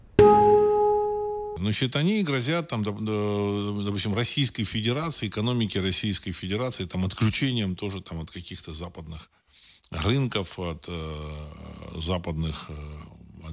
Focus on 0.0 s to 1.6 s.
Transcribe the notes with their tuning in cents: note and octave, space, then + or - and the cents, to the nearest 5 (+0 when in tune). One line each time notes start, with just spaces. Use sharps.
G#4 +10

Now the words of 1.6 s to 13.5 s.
Значит, они грозят там, допустим, Российской Федерации, экономики Российской Федерации, там, отключением тоже там от каких-то западных рынков, от э, западных, э, от